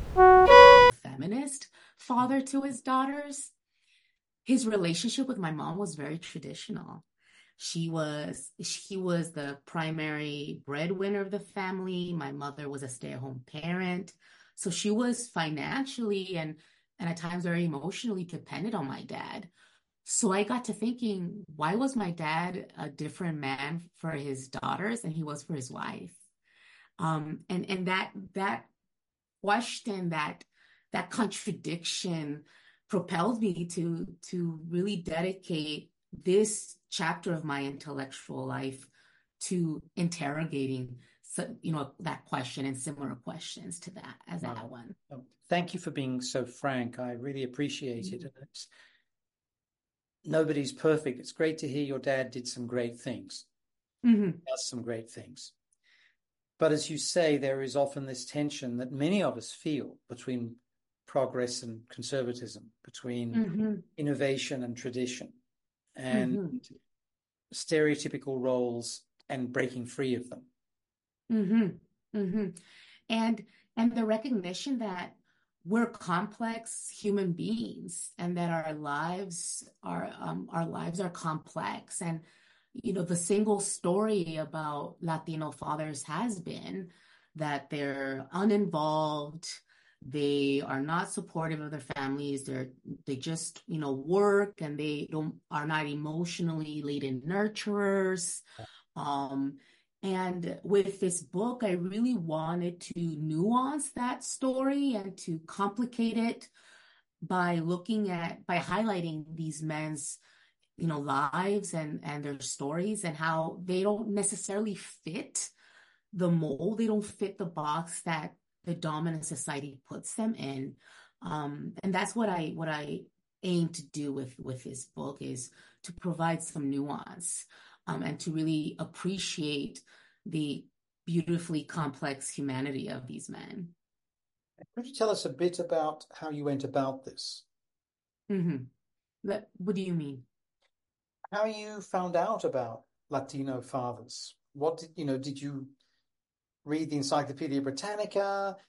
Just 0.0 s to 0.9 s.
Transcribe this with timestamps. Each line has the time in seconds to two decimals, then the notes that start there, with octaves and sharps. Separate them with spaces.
0.17 F#4
0.48 B4 C#5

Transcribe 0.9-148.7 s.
feminist father to his daughters. His relationship with my mom was very traditional. She was she was the primary breadwinner of the family. My mother was a stay-at-home parent. So she was financially and and at times very emotionally dependent on my dad. So I got to thinking, why was my dad a different man for his daughters than he was for his wife? Um, and and that that question, that that contradiction propelled me to to really dedicate this chapter of my intellectual life to interrogating so, you know that question and similar questions to that as wow. that one thank you for being so frank i really appreciate mm-hmm. it it's, nobody's perfect it's great to hear your dad did some great things mm-hmm. does some great things but as you say there is often this tension that many of us feel between progress and conservatism between mm-hmm. innovation and tradition and mm-hmm. stereotypical roles and breaking free of them. Mm-hmm. Mm-hmm. And and the recognition that we're complex human beings and that our lives are um, our lives are complex and you know the single story about Latino fathers has been that they're uninvolved they are not supportive of their families they're they just you know work and they don't are not emotionally laden nurturers um and with this book, I really wanted to nuance that story and to complicate it by looking at, by highlighting these men's, you know, lives and, and their stories and how they don't necessarily fit the mold. They don't fit the box that the dominant society puts them in. Um, and that's what I, what I aim to do with, with this book is to provide some nuance um, and to really appreciate the beautifully complex humanity of these men. Could you tell us a bit about how you went about this? Mm-hmm. What, what do you mean? How you found out about Latino fathers? What did you know? Did you read the Encyclopedia Britannica?